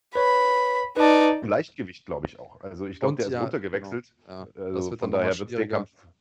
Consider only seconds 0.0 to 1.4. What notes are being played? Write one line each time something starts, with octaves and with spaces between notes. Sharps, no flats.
B4 C#5 B5
D#4 B4 D5 A5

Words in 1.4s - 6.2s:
im Leichtgewicht, glaube ich auch. Also ich glaube, der ist ja, runtergewechselt. Genau. Ja, also von daher wird es den Kampf